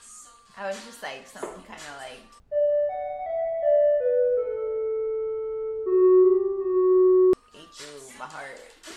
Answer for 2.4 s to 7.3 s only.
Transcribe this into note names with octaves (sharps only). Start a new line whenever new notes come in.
D5
F#5
F#5
E5
D5
B4
A4
F#4
G4
F#4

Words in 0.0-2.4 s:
I was just like, something kind of like